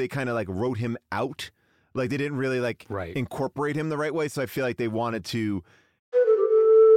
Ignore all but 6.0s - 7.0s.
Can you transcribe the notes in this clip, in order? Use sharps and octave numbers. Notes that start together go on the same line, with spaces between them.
B4
A4
G4
A4